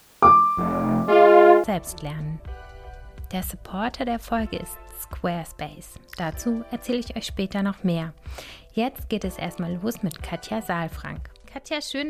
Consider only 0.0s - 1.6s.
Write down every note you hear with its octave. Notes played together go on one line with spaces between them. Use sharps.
D6
F1
G#3 F4